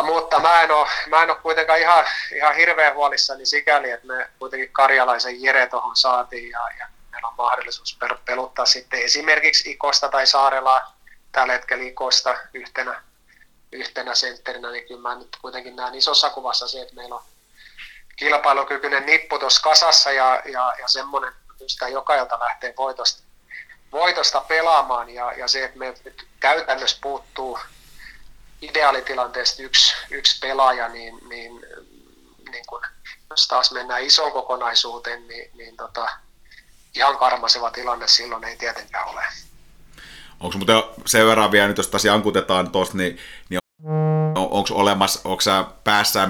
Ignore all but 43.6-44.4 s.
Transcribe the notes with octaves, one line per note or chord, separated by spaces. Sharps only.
D#3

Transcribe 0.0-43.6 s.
mutta mä, en ole, mä en ole kuitenkaan ihan, ihan hirveän huolissani sikäli, että me kuitenkin karjalaisen Jere tuohon saatiin ja, ja meillä on mahdollisuus peluttaa sitten esimerkiksi Ikosta tai Saarelaa tällä hetkellä Ikosta yhtenä, yhtenä sentterinä, niin kyllä mä nyt kuitenkin näen isossa kuvassa se, että meillä on kilpailukykyinen nippu tuossa kasassa ja, ja, ja semmoinen, että jokailta lähtee voitosta voitosta pelaamaan ja, ja se, että me käytännössä puuttuu ideaalitilanteesta yksi, yksi pelaaja, niin, niin, niin kun, jos taas mennään isoon kokonaisuuteen, niin, niin tota, ihan karmaseva tilanne silloin ei tietenkään ole. Onko muuten sen verran vielä nyt, jos taas jankutetaan tuosta, niin, niin